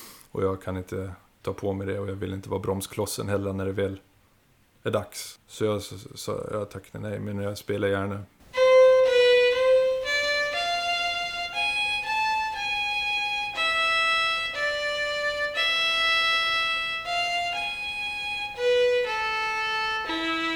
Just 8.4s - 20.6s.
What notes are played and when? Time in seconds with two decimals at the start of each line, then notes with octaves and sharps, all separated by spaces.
8.54 C5
9.05 B4
9.54 C5
10.05 D5
10.55 F5
11.55 G#5
12.05 A5
12.56 G#5
13.56 E5
14.55 D5
15.56 E5
17.06 F5
17.56 G#5
18.56 B4
19.06 A4
20.06 E4